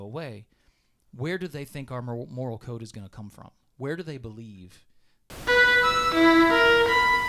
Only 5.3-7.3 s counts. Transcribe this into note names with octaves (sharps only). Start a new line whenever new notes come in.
B4
E6
E4
A#4
B5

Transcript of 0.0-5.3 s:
away, where do they think our moral code is going to come from? Where do they believe